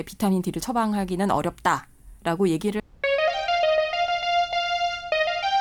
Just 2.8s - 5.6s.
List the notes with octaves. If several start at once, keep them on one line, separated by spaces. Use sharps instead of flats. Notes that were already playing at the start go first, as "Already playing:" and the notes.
C#5
D#5
F5
G5
F5
D#5
D#5
F5
F5
F5
F5
D#5
F5
G5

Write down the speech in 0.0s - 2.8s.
비타민 D를 처방하기는 어렵다라고 얘기를